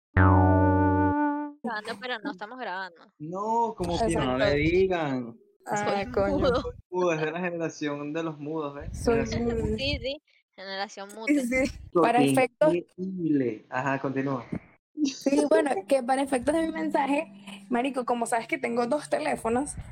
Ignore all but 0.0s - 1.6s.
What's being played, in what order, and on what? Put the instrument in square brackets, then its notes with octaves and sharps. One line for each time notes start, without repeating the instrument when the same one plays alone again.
[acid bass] F#2 [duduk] D4